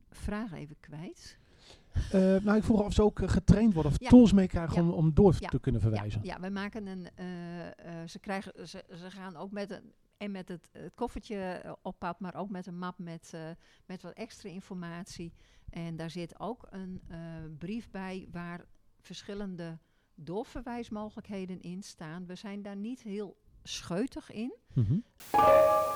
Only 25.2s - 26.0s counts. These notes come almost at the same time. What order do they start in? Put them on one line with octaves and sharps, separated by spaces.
G#5 D6 D#5 C#5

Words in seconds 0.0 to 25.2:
vraag even kwijt. Nou, ik vroeg of ze ook getraind worden of ja. tools meekrijgen ja. om, om door ja. te kunnen verwijzen. Ja, we maken een. ze, krijgen, ze, ze gaan ook met een. En met het, het koffertje op pad, maar ook met een map met, met wat extra informatie. En daar zit ook een brief bij waar verschillende doorverwijsmogelijkheden in staan. We zijn daar niet heel scheutig in. Mm -hmm.